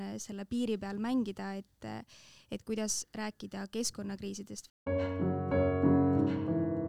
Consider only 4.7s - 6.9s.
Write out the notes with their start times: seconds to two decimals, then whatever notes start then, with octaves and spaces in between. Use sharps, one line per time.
4.86 F#2 C#5
5.19 C#3 F#3
5.51 F#2 C#5
5.83 C#3 F#3
6.15 G#2
6.47 E3